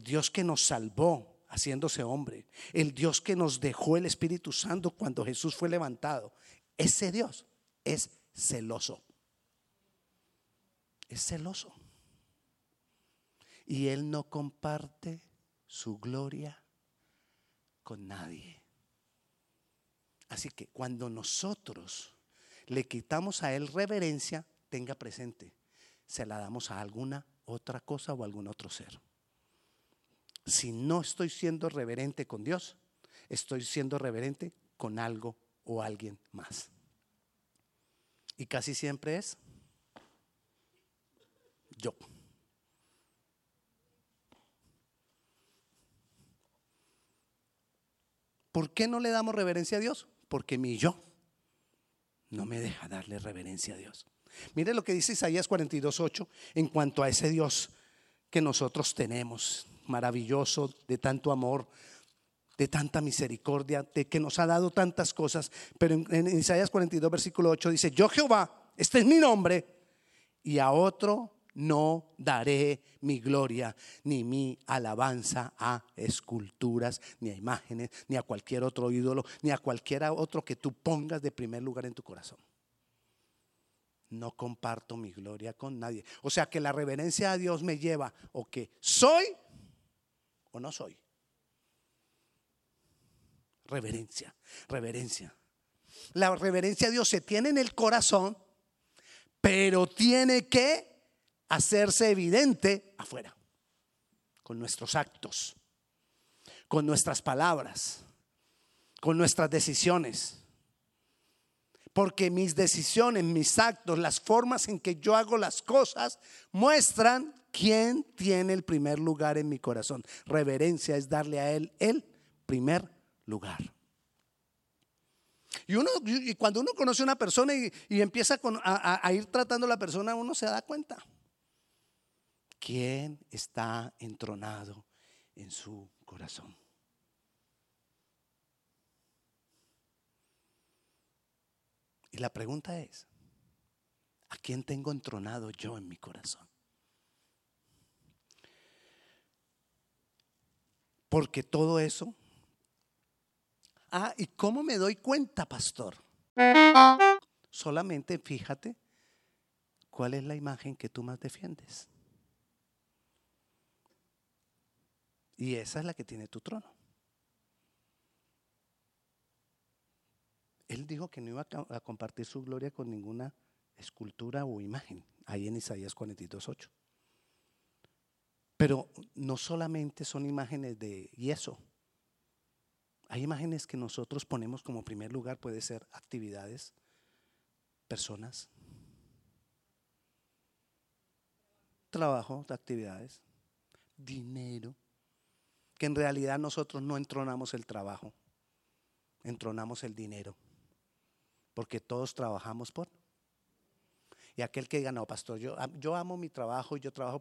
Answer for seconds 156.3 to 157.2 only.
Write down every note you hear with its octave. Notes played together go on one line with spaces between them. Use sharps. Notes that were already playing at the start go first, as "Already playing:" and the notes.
B3
D#4
C4
G4